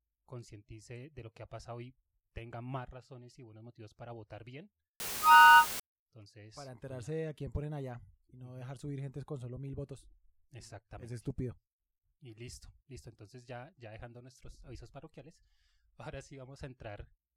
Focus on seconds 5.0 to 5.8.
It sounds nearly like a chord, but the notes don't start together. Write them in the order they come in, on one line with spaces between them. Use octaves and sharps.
D#6 A#5 F#6